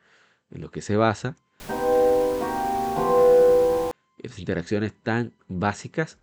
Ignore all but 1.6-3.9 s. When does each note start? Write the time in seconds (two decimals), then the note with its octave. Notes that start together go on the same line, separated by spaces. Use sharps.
1.69 B3 C4 D#4 G4
2.40 A#3 F#4 G4 A#4
2.95 E3 F3 B3 G4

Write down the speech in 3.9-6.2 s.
las interacciones tan básicas.